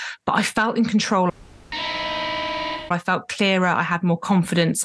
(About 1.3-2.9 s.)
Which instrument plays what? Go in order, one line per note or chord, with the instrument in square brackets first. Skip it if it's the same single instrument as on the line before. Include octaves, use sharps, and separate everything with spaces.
[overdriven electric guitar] D#4 E4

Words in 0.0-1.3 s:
but I felt in control.